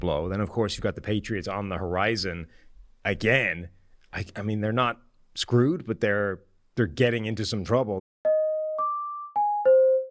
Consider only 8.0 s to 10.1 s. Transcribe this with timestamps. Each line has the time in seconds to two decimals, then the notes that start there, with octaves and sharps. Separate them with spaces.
8.25 D#5
8.79 D6
9.36 G#5
9.65 C5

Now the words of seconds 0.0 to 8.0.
blow. Then, of course, you've got the Patriots on the horizon. again, I, I mean, they're not screwed, but they're they're getting into some trouble